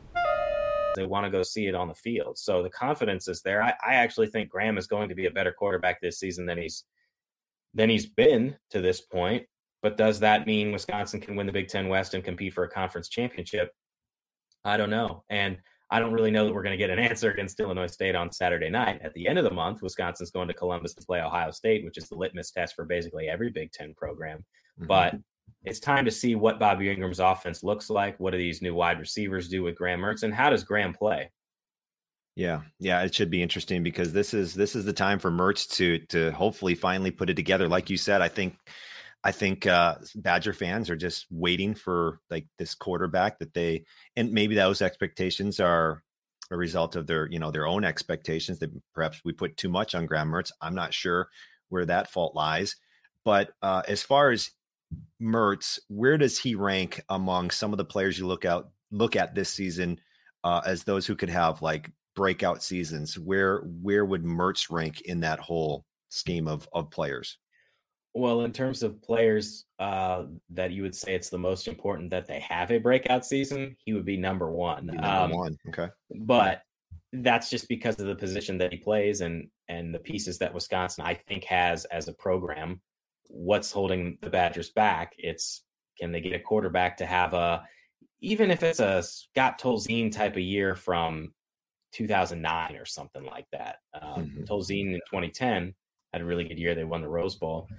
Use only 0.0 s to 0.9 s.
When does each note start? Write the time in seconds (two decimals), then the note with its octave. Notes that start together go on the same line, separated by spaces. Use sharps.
0.16 F5
0.25 D5 D#5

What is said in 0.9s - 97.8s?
They want to go see it on the field. So the confidence is there. I, I actually think Graham is going to be a better quarterback this season than he's than he's been to this point. But does that mean Wisconsin can win the Big Ten West and compete for a conference championship? I don't know. And I don't really know that we're going to get an answer against Illinois State on Saturday night. At the end of the month, Wisconsin's going to Columbus to play Ohio State, which is the litmus test for basically every Big Ten program. Mm-hmm. But it's time to see what Bobby Engram's offense looks like. What do these new wide receivers do with Graham Mertz, and how does Graham play? Yeah, yeah, it should be interesting because this is this is the time for Mertz to to hopefully finally put it together. Like you said, I think I think uh, Badger fans are just waiting for like this quarterback that they, and maybe those expectations are a result of their, you know, their own expectations. That perhaps we put too much on Graham Mertz. I'm not sure where that fault lies, but uh, as far as Mertz, where does he rank among some of the players you look out look at this season uh, as those who could have like breakout seasons? Where where would Mertz rank in that whole scheme of of players? Well, in terms of players uh, that you would say it's the most important that they have a breakout season, he would be number one. Be number um, one, okay. But that's just because of the position that he plays and and the pieces that Wisconsin I think has as a program. What's holding the Badgers back? It's can they get a quarterback to have a even if it's a Scott Tolzien type of year from 2009 or something like that. Um, mm-hmm. Tolzien in 2010 had a really good year. They won the Rose Bowl.